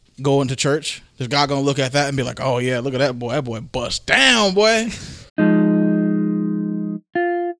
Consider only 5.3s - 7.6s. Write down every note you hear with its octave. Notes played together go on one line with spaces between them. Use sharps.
F3 G#3 D#4
F4